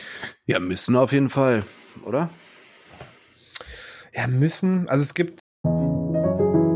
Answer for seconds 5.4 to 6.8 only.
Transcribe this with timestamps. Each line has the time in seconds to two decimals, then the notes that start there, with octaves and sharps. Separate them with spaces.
5.64 E2 D#5
5.80 C#3
5.94 E2
6.09 E3
6.14 D#5
6.23 F#2 C#5
6.39 F#2 G#4
6.54 E3 E4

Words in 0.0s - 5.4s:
Ja, müssen auf jeden Fall, oder? Ja, müssen. Also es gibt.